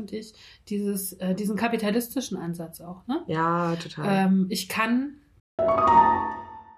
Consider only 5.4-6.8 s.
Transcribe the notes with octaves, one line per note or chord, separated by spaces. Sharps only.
E5
C#6
D#6
A#5
A5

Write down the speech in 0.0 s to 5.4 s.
und ich, dieses, äh, diesen kapitalistischen Ansatz auch, ne? Ja, total. Ähm, ich kann